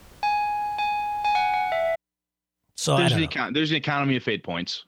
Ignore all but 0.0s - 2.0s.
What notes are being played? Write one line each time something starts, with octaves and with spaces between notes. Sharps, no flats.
G#5
G#5
G#5
F#5
F#5
E5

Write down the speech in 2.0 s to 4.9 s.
So there's, an, econ- there's an economy of fate points.